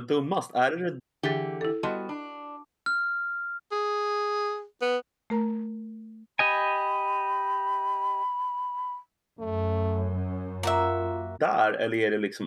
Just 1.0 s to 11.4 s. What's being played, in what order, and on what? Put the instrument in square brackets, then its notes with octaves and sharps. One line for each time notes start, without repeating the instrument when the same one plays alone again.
[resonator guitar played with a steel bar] D3 E3 G4 [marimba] G#4 A6
[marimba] E4 A4
[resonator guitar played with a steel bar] G3 B3 F#4 [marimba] D#5 A5 C6
[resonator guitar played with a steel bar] D4
[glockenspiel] F6
[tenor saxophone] G#4
B3
[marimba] A3 A#4 A#5
[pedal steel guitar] G4 D#5 G#5 [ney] B5
[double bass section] F#2 [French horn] A3
[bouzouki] A#3 F#4 E5 [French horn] F4